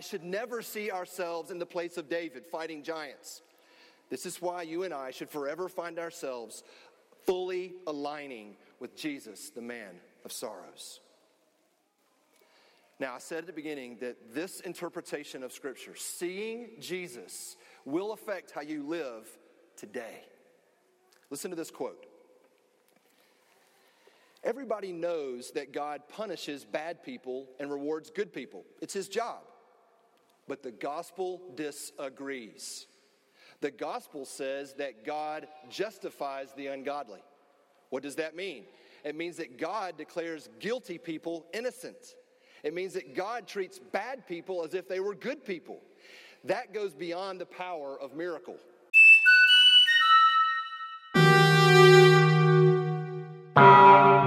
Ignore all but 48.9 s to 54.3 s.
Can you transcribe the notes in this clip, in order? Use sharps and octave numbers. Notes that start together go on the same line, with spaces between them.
E7
F#6
F#7
A#6
E6
D#3 F#4 G4
C#3 G3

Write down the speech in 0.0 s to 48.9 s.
should never see ourselves in the place of David fighting giants. This is why you and I should forever find ourselves fully aligning with Jesus, the man of sorrows. Now, I said at the beginning that this interpretation of Scripture, seeing Jesus, will affect how you live today. Listen to this quote Everybody knows that God punishes bad people and rewards good people, it's his job. But the gospel disagrees. The gospel says that God justifies the ungodly. What does that mean? It means that God declares guilty people innocent. It means that God treats bad people as if they were good people. That goes beyond the power of miracle,